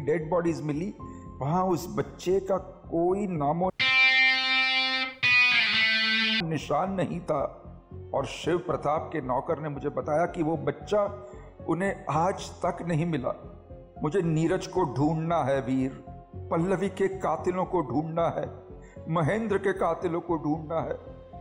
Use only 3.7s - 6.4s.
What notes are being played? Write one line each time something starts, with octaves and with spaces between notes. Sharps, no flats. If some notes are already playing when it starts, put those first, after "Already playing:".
C4
B3
A#3
A3
G#3
A3